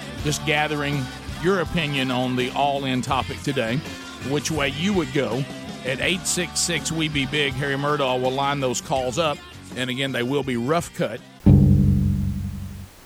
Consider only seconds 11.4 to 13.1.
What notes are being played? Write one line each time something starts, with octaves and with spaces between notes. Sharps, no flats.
F#1 C#2 G2